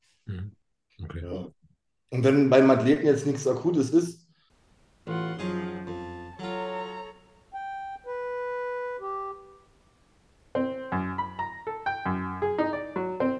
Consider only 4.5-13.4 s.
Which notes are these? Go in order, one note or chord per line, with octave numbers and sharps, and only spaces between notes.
A1 F4 F#5 C6
F#2 F3 F#3 D#4 G#4
F2 A5
F#3 F4 A4 C#5 A#5
G5
B4
G4
C4
F#2
B5
A#5
A4
G5
F#2
G#4
D#4
D5
F#3
C4